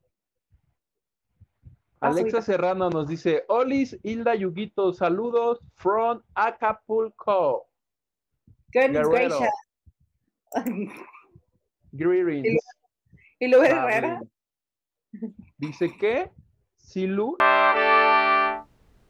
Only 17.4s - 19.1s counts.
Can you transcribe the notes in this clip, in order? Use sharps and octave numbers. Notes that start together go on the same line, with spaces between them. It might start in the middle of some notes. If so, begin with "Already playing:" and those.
Already playing: G3 D4 G4 C5 E5
A3 D4 G4 A4 D5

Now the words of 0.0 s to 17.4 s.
Alexa Serrano nos dice, Olis, Hilda Yuguito, saludos from Acapulco. Goodness gracious. Greetings. ¿Y Lu Herrera? Dice que, si Lu,